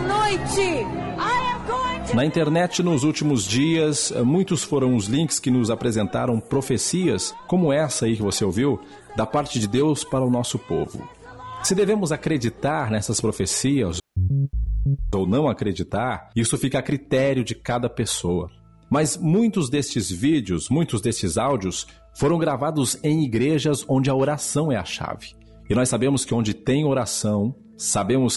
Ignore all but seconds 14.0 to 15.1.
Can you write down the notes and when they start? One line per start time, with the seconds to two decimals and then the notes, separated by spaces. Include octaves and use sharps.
14.16 F#2
14.30 C#3
14.53 A1
14.66 G#1
14.86 C#3
14.99 E1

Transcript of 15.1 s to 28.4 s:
ou não acreditar, isso fica a critério de cada pessoa. Mas muitos destes vídeos, muitos destes áudios, foram gravados em igrejas onde a oração é a chave. E nós sabemos que onde tem oração, sabemos